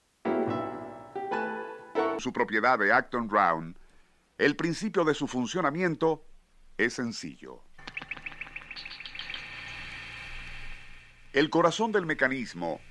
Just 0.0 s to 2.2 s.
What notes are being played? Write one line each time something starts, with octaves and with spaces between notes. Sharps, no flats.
F#3 G#3 A#3 B3 E4 G4
B1 D4 E5
G4
A3 B4 G#5 A5 F#6
E4 A4 A#4 F#5 C#6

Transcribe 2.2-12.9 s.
su propiedad de Acton Round, el principio de su funcionamiento es sencillo. El corazón del mecanismo